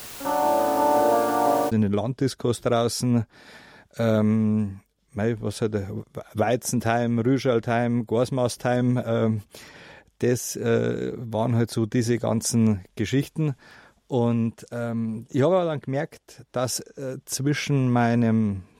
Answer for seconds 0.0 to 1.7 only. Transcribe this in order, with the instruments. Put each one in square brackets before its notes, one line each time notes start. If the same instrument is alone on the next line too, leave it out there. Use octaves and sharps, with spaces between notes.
[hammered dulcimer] F#3 C#4 D4
A2
B3
C#4
F#3 D4
A#2
A#3
F#3 D4
C#3